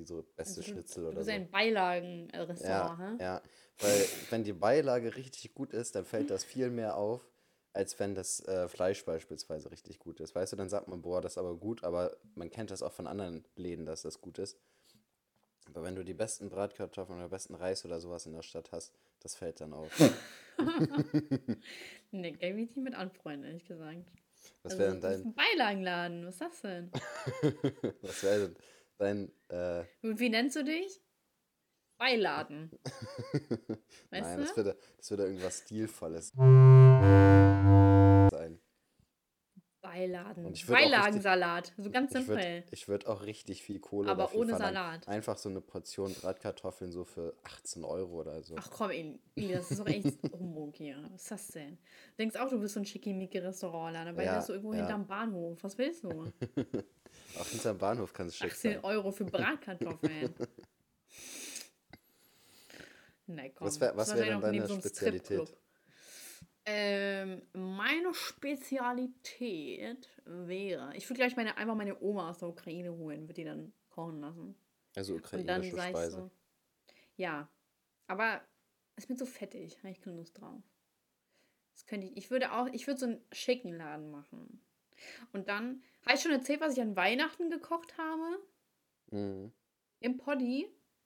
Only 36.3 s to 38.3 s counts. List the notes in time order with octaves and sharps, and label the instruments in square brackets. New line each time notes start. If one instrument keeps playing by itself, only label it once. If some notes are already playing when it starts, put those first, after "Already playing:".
[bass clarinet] C3
G2
G2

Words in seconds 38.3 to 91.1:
sein. Beiladen. Beilagensalat. So ganz Ich simpel. würde ich würd auch richtig viel Kohle Aber ohne verlangen. Salat. Einfach so eine Portion Bratkartoffeln so für 18 Euro oder so. Ach komm, Eli, das ist doch echt Humbug hier. Was ist das denn? Du denkst auch, du bist so ein schickimicki-Restaurantladen, aber Ja, bist du irgendwo ja. hinterm Bahnhof. Was willst du? Auch hinterm Bahnhof kann es schick 18 sein. Euro für Bratkartoffeln. Nee, komm. Was wär- was Das wär denn deine so Spezialität? Ähm, meine Spezialität wäre, ich würde gleich meine, einfach meine Oma aus der Ukraine holen, würde die dann kochen lassen. Also ukrainische Speise. so, ja, aber ist mir zu fettig, habe ich keine Lust drauf. Das könnte ich, ich würde auch, ich würde so einen schicken Laden machen. Und dann, habe ich schon erzählt, was ich an Weihnachten gekocht habe? Mhm. Im Poddy.